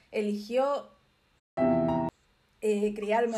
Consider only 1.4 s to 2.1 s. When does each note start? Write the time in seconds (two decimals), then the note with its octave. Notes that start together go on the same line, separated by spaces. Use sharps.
1.57 E2 C3 F3 E5 G5
1.88 G5 A#5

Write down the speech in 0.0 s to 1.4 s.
eligió